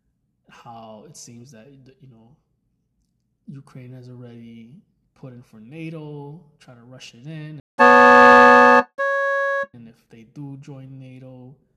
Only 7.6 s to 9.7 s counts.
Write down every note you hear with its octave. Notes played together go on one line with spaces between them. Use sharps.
B3 C#5 A5
C#5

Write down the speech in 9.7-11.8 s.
And if they do join NATO,